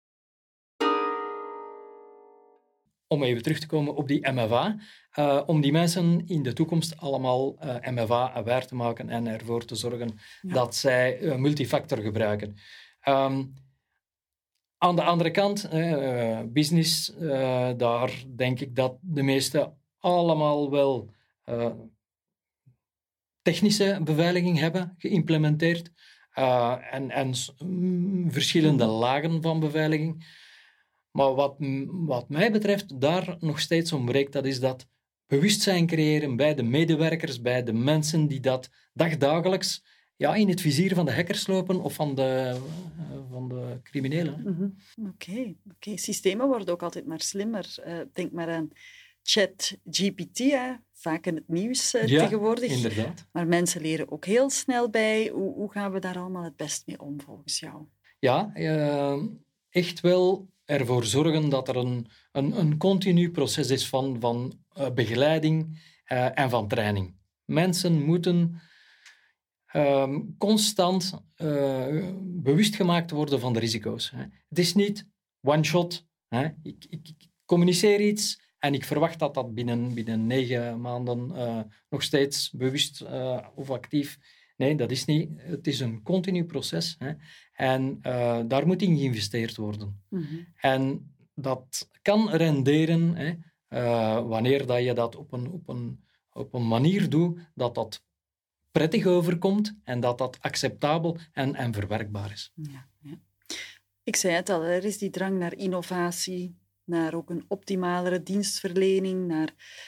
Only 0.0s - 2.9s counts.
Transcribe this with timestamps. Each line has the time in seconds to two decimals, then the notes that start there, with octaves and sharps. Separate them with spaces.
0.80 B3 D4 D#4 G#4 A#4